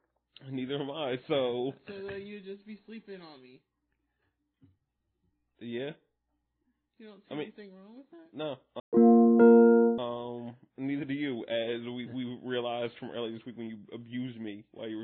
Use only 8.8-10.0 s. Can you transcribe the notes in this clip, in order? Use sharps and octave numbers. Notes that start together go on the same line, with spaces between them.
A#3 F4 A#4
A#3 F4 A#4